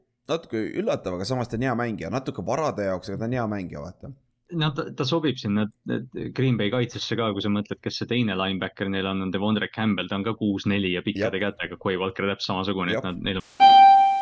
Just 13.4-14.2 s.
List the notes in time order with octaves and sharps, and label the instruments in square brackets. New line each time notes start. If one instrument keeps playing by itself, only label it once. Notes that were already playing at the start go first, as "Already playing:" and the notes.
[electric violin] G5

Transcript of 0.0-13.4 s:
natuke üllatav, aga samas ta on hea mängija, natuke varade jaoks, aga ta on hea mängija, vaata. no ta, ta sobib sinna Green Bay kaitsesse ka, kui sa mõtled, kes see teine linebacker neil on, on Devondre Campbell, ta on ka kuus-neli ja pikkade kätega, Quay Walker täpselt samasugune, et nad, neil